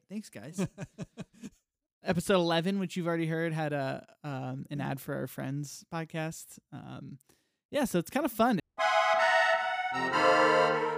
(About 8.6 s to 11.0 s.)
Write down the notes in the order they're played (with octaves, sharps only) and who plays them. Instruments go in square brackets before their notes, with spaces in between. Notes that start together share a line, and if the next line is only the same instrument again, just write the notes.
[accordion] E5 F#5 G#5 C6 D#6
E5 F#5 A5 A#5
F#5
F2 C3 C4 A#5 E6
D#3 A#3 A4 C5 B5 F6
A4 A#4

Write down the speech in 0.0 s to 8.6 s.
Thanks, guys. Episode 11, which you've already heard, had a um, an ad for our friends podcast. Um, yeah, so it's kind of fun.